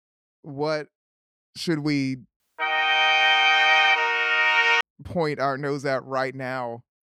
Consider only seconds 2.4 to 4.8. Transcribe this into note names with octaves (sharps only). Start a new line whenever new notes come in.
D#4 F#4 A#4 D#5 G5
D#4 F#4 A#4 D#5